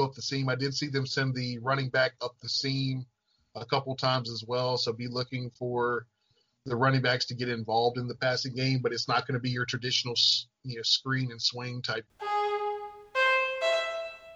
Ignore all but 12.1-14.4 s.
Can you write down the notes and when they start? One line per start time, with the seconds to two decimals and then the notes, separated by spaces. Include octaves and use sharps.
12.21 G#4
13.15 C5
13.62 E5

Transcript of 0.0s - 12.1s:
up the seam. I did see them send the running back up the seam a couple times as well. So be looking for the running backs to get involved in the passing game, but it's not going to be your traditional you know screen and swing type